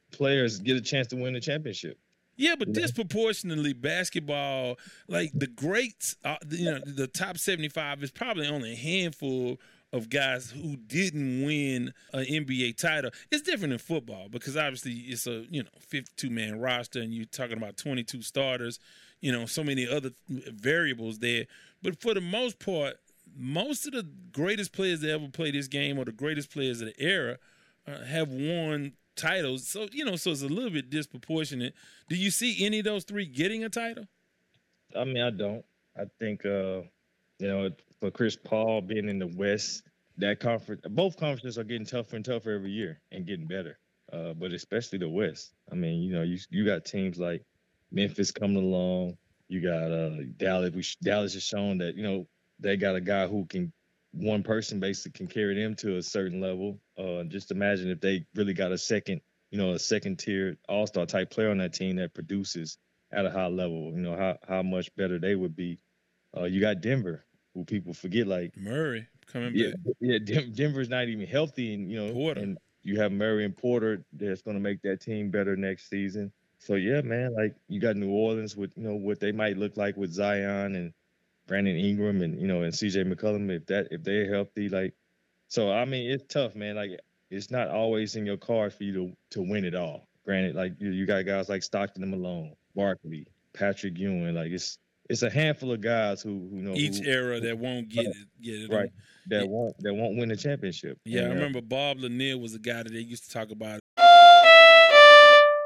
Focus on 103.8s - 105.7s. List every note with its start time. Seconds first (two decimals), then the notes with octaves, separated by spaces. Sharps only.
103.99 F5
104.45 E5
104.92 D5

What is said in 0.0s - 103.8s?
players get a chance to win the championship. Yeah, but disproportionately, basketball, like the greats, uh, you know, the top seventy-five is probably only a handful of guys who didn't win an NBA title. It's different in football because obviously it's a you know 52 man roster and you're talking about 22 starters, you know, so many other variables there. But for the most part, most of the greatest players that ever played this game or the greatest players of the era uh, have won titles. So you know, so it's a little bit disproportionate. Do you see any of those three getting a title? I mean, I don't. I think uh, you know for Chris Paul being in the West, that conference, both conferences are getting tougher and tougher every year and getting better. Uh, but especially the West. I mean, you know, you you got teams like Memphis coming along. You got uh, Dallas. We, Dallas has shown that you know they got a guy who can one person basically can carry them to a certain level. Uh, just imagine if they really got a second, you know, a second tier all star type player on that team that produces at a high level. You know how how much better they would be. Uh, you got Denver, who people forget like Murray coming yeah, back. Yeah, Denver's not even healthy, and you know, Porter. and you have Murray and Porter that's going to make that team better next season. So yeah, man, like you got New Orleans with you know what they might look like with Zion and Brandon Ingram and you know and CJ McCollum if that if they're healthy, like so I mean it's tough, man. Like it's not always in your card for you to to win it all. Granted, like you, you got guys like Stockton and Malone, Barkley, Patrick Ewing, like it's it's a handful of guys who who know each who, era that won't get it, get it right that won't that won't win the championship. Yeah, I uh, remember Bob Lanier was a guy that they used to talk about